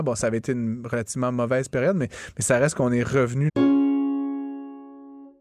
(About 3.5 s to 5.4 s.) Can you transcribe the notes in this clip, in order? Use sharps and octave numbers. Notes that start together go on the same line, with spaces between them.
C#4 F4 G#4 C#5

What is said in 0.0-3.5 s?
Bon, ça avait été une relativement mauvaise période, mais, mais ça reste qu'on est revenu